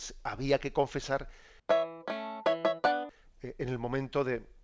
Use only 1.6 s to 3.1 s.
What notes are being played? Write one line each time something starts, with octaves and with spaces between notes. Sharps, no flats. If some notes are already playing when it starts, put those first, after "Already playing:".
E3 C#5 E5
A3 C#4
E3 C#5 E5
C#5 E5
B3 D4 D5 F#5